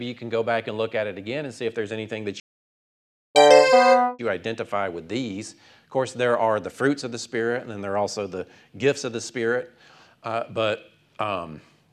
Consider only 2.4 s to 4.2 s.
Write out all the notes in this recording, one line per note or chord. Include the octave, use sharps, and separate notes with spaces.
D3 G5
C5
B3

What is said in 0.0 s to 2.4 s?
you can go back and look at it again and see if there's anything that